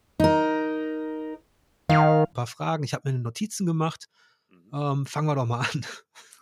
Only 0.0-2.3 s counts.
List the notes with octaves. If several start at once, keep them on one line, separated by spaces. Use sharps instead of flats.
D#4 A#4
D#3 F5